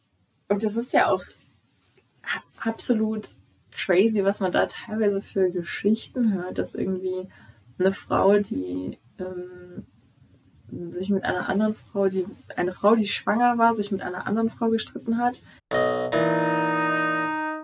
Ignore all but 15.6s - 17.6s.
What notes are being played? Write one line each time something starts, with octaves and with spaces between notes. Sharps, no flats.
B1 D#5
A#2 E3 D#4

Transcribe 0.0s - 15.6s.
und das ist ja auch absolut crazy, was man da teilweise für Geschichten hört, dass irgendwie eine Frau, die ähm, sich mit einer anderen Frau, die eine Frau, die schwanger war, sich mit einer anderen Frau gestritten hat.